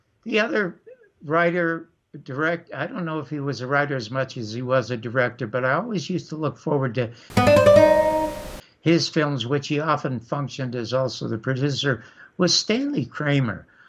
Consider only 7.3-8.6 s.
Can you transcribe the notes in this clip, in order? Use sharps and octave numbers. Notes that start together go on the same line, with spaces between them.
B3
D4
C5
D5
D#4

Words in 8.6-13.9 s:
his films, which he often functioned as also the producer, was Stanley Kramer.